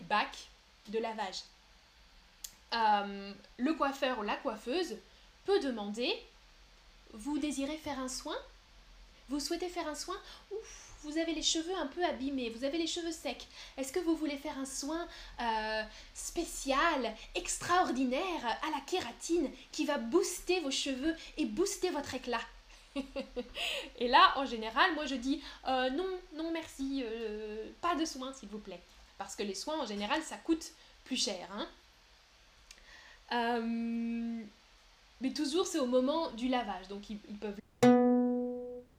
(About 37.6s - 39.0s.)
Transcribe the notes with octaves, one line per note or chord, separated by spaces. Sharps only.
B3